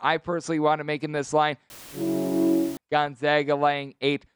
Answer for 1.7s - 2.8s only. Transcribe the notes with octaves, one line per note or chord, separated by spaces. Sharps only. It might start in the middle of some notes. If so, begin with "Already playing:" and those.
C#3 F#3 C#4 E4